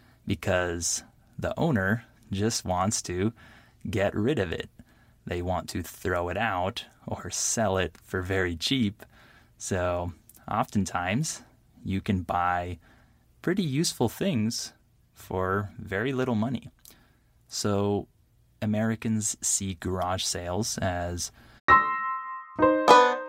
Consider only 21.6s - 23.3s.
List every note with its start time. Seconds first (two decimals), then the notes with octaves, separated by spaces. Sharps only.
21.68 C6 E6 A#6
22.59 D#4 C5
22.88 B3 D4 B4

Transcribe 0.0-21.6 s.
because the owner just wants to get rid of it. They want to throw it out or sell it for very cheap. So, oftentimes, you can buy pretty useful things for very little money. So, Americans see garage sales as